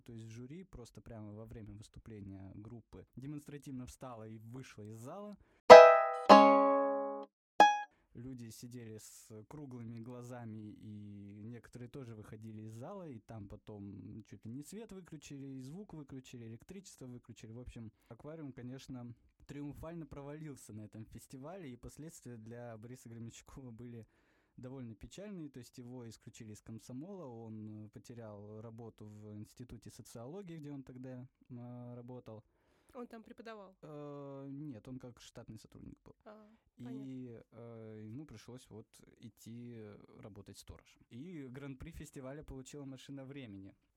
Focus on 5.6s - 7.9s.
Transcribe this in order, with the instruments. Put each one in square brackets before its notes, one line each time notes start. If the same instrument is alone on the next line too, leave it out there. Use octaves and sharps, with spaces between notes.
[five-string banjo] B4 D#5 E5 G5 G#5
G#3 C#4 C#5
G#5